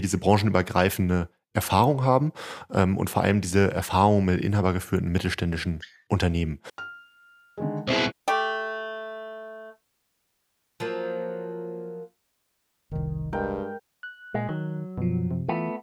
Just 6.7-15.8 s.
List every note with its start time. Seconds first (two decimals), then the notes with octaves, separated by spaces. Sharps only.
6.78 F6
7.58 D3 D#3 G#3
7.88 C2 B2 C4 E4 G#4
8.28 A3 G4
10.80 F3 F#3 A#3
12.91 F1 C2 D#3
13.33 G2 G#3 A#4 G5
14.03 F#6
14.34 A#2 G#3
14.49 D#3 F#3
14.98 F#2 B2 F3
15.31 C3
15.49 E3 A3 B3 F4